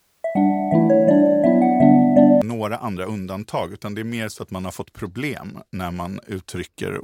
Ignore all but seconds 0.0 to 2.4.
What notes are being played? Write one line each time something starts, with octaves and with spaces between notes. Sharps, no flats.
E5
G3 D4 F#5
E3 A3 E4 E5
C#5
G3 D4 D5
F#3 B3 E4 E5
F#5
D3 G3 B3 D4 E5
G3 B3 D4 D5